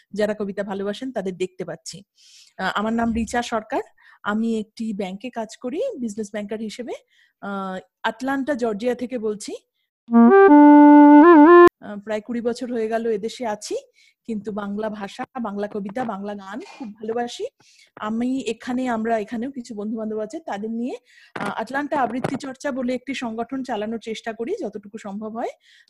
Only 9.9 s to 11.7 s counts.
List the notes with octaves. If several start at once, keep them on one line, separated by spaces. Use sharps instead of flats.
A#3
G4
D4
F4
D4
F4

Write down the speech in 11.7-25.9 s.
প্রায় কুড়ি বছর হয়ে গেল এদেশে আছি, কিন্তু বাংলা ভাষা, বাংলা কবিতা, বাংলা গান খুব ভালোবাসি। আমি এখানে, আমরা এখানেও কিছু বন্ধু বান্ধব আছে, তাদের নিয়ে আটলান্টা আবৃত্তি চর্চা বলে একটি সংগঠন চালানোর চেষ্টা করি যতটুকু সম্ভব হয়।